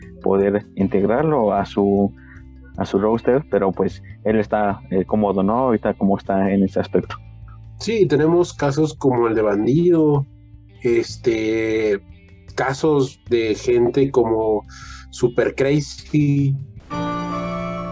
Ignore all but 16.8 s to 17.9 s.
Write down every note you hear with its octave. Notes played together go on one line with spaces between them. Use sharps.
A#1 F3 A#3 D4 D6
D5 E5 C#6